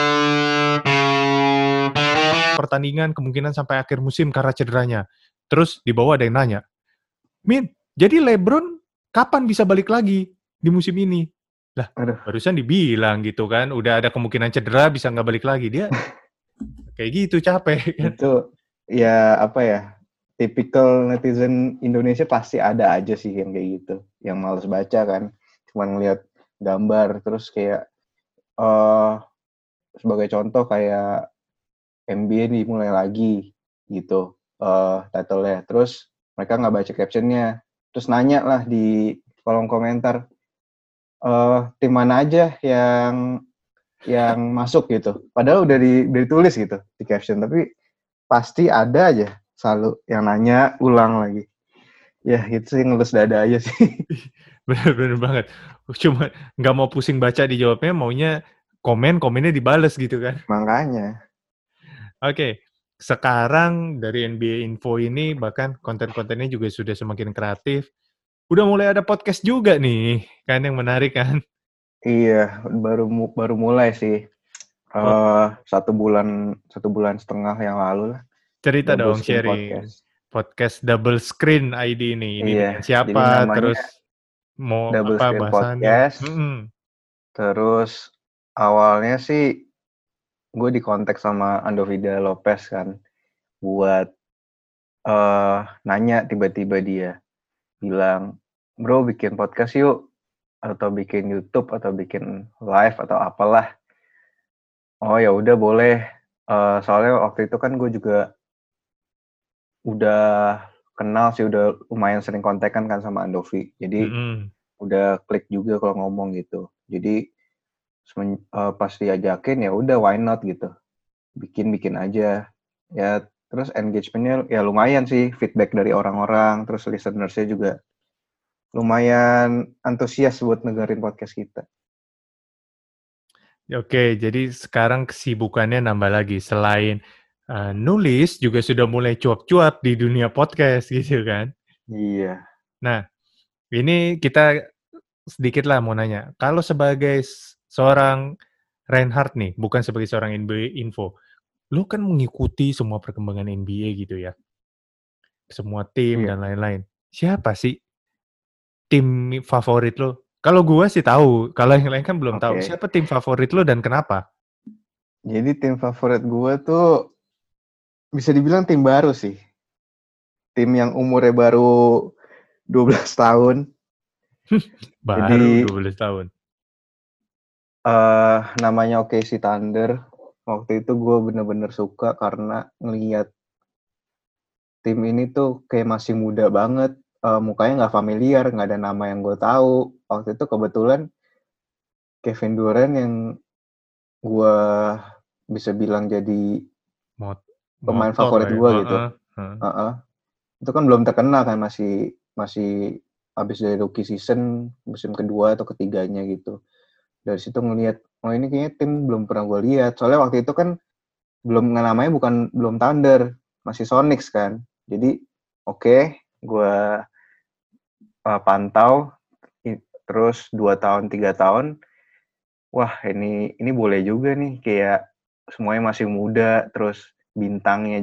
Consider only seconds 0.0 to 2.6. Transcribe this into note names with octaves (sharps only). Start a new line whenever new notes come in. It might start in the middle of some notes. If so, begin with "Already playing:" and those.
Already playing: D3
C#3
D3
D#3
E3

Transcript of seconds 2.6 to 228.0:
pertandingan kemungkinan sampai akhir musim karena cederanya. Terus di bawah ada yang nanya, Min, jadi LeBron kapan bisa balik lagi di musim ini? Lah, Aduh. barusan dibilang gitu kan, udah ada kemungkinan cedera bisa nggak balik lagi. Dia kayak gitu capek kan. itu ya apa ya tipikal netizen Indonesia pasti ada aja sih yang kayak gitu yang males baca kan. Cuman ngeliat gambar terus kayak eh sebagai contoh kayak NBA dimulai lagi gitu eh title-nya. Terus mereka nggak baca captionnya. Terus nanya lah di kolom komentar eh tim mana aja yang yang masuk? gitu. Padahal udah di, udah ditulis gitu di caption. Tapi pasti ada aja selalu yang nanya ulang lagi ya itu sih ngelus dada aja sih Bener-bener banget. Cuma nggak mau pusing baca dijawabnya, maunya komen, komennya dibales gitu kan. makanya Oke, sekarang dari NBA Info ini bahkan konten-kontennya juga sudah semakin kreatif. Udah mulai ada podcast juga nih, kan yang menarik kan. iya baru baru mulai sih eh satu bulan satu bulan setengah yang lalu lah Cerita Double dong sharing. Podcast. Podcast. Double Screen ID ini. Ini Iya, siapa, terus mau Double apa Screen bahasannya. Podcast. Mm-mm. Terus awalnya sih gue dikontak sama Andovida Lopez kan buat eh nanya tiba-tiba dia bilang bro bikin podcast yuk atau bikin YouTube atau bikin live atau apalah oh ya udah boleh Eh soalnya waktu itu kan gue juga udah kenal sih udah lumayan sering kontekan kan sama Andovi jadi Mm-mm. udah klik juga kalau ngomong gitu. Jadi semen- eh, pas diajakin ya udah why not gitu. Bikin-bikin aja. Ya terus engagementnya ya lumayan sih feedback dari orang-orang terus listenersnya juga lumayan antusias buat dengerin podcast kita. Oke, jadi sekarang kesibukannya nambah lagi. Selain eh, nulis, juga sudah mulai cuap-cuap di dunia podcast gitu kan. Iya. Nah, ini kita sedikit lah mau nanya. Kalau sebagai seorang Reinhardt nih, bukan sebagai seorang NBA info, lu kan mengikuti semua perkembangan NBA gitu ya. Semua tim Iya. dan lain-lain. Siapa sih tim favorit lu? Kalau gua sih tahu, kalau yang lain kan belum tahu. Oke. Siapa tim favorit lu dan kenapa? Jadi tim favorit gue tuh bisa dibilang tim baru sih. Tim yang umurnya baru 12 tahun. Baru Jadi- 12 tahun. eh namanya OKC Thunder. Waktu itu gue bener-bener suka karena ngeliat tim ini tuh kayak masih muda banget. Eh, mukanya nggak familiar, nggak ada nama yang gue tahu. Waktu itu kebetulan Kevin Durant yang gue bisa bilang jadi Mot Pemain motor favorit lah ya. gitu. Heeh, heeh. Heeh. itu kan belum terkenal kan masih masih habis dari rookie season musim kedua atau ketiganya gitu dari situ ngelihat oh ini kayaknya tim belum pernah gue lihat soalnya waktu itu kan belum namanya bukan belum Thunder masih Sonics kan jadi oke gue uh, pantau terus dua tahun tiga tahun wah ini ini boleh juga nih kayak semuanya masih muda terus bintangnya